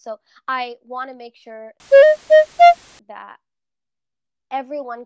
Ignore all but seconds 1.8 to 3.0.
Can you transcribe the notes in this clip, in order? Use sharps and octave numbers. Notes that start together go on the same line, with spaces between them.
C#5
D#5
D#5
F5